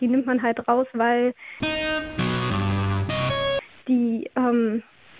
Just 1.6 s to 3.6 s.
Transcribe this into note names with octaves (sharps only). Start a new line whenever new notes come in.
D#4
B2 F#3
G2
C3 D#5
C#5